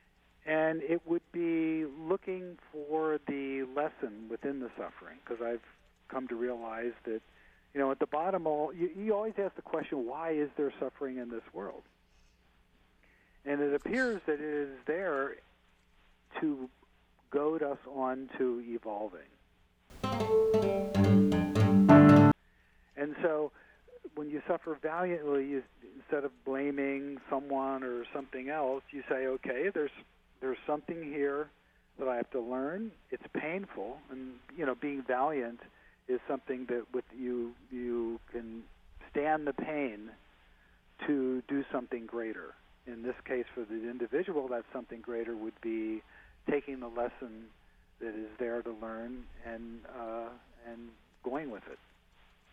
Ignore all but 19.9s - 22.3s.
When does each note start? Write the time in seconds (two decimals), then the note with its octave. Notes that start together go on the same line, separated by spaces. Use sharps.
20.04 C4
20.12 A#3
20.20 A3
20.54 A3
20.62 G3
20.95 G2
21.04 A2
21.32 F2
21.55 A2
21.60 G2
21.89 G2 D3 A3 D4
22.09 A#2
22.16 A2